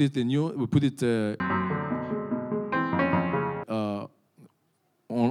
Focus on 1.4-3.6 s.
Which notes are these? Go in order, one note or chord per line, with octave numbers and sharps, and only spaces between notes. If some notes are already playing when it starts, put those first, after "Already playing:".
Already playing: F#2 F#3 C4
F#2
D3
B2
G#3
B2
G#3
E3 C4
F2
C#4
F2
C#3